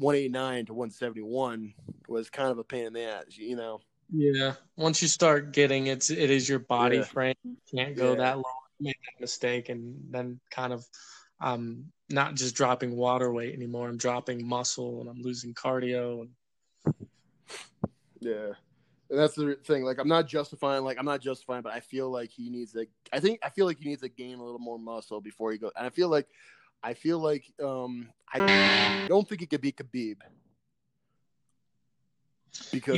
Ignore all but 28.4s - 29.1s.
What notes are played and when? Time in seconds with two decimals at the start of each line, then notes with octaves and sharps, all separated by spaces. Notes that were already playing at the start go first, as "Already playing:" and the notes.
Already playing: G3
28.48 G2
28.66 G#2